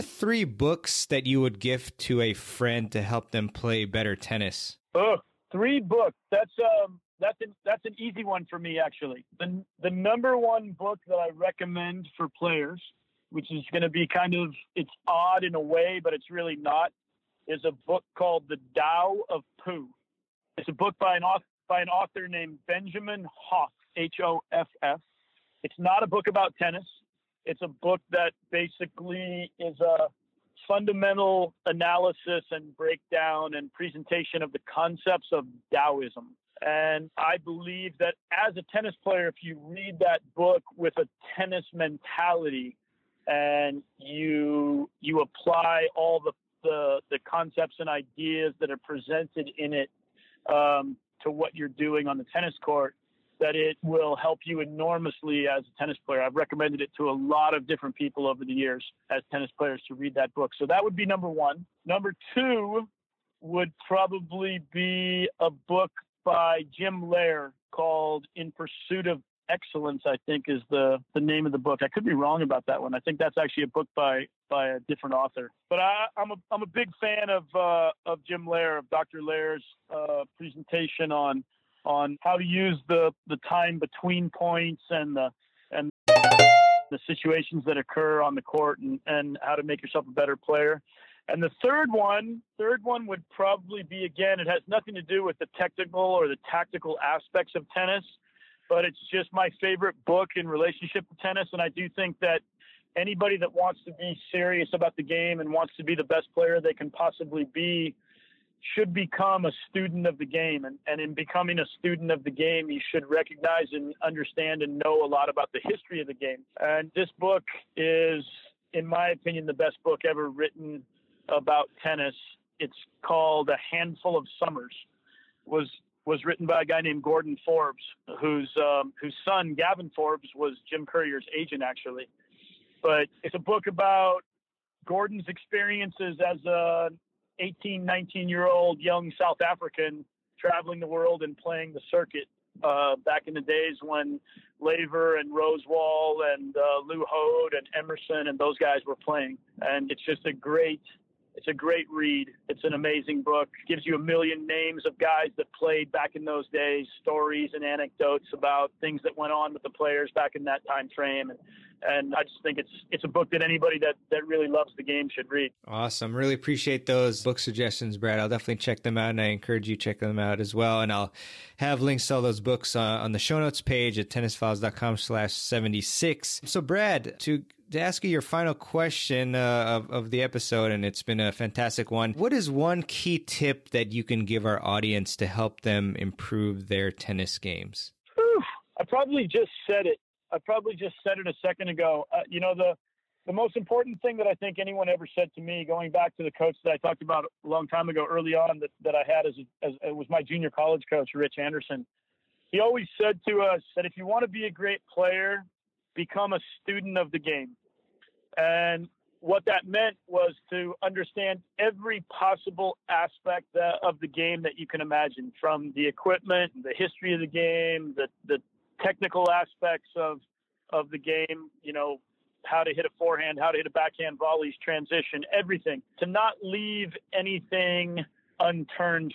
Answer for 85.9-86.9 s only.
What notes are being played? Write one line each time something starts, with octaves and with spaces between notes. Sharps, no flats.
D#5
A5
F#5
A5
F5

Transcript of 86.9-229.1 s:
the situations that occur on the court and, and how to make yourself a better player. And the third one, third one would probably be again, it has nothing to do with the technical or the tactical aspects of tennis, but it's just my favorite book in relationship to tennis. And I do think that anybody that wants to be serious about the game and wants to be the best player they can possibly be should become a student of the game. And, and in becoming a student of the game, you should recognize and understand and know a lot about the history of the game. And this book is, in my opinion, the best book ever written about tennis It's called A Handful of Summers. Was was written by a guy named Gordon Forbes, whose um, whose son Gavin Forbes was Jim Courier's agent, actually. But it's a book about Gordon's experiences as a 18, 19 year old young South African traveling the world and playing the circuit uh, back in the days when Laver and Rosewall and uh, Lew Hoad and Emerson and those guys were playing. And it's just a great, it's a great read. It's an amazing book. Gives you a million names of guys that played back in those days, stories and anecdotes about things that went on with the players back in that time frame. And and I just think it's it's a book that anybody that that really loves the game should read. Awesome, really appreciate those book suggestions, Brad. I'll definitely check them out, and I encourage you to check them out as well. And I'll have links to all those books uh, on the show notes page at tennisfiles.com/slash seventy six. So, Brad, to to ask you your final question uh, of, of the episode, and it's been a fantastic one. What is one key tip that you can give our audience to help them improve their tennis games? Whew, I probably just said it. I probably just said it a second ago. Uh, you know, the the most important thing that I think anyone ever said to me, going back to the coach that I talked about a long time ago, early on, that, that I had as, as it was my junior college coach, Rich Anderson. He always said to us that if you want to be a great player, become a student of the game. And what that meant was to understand every possible aspect of the game that you can imagine, from the equipment, the history of the game, the, the technical aspects of of the game, you know, how to hit a forehand, how to hit a backhand volleys, transition, everything. To not leave anything unturned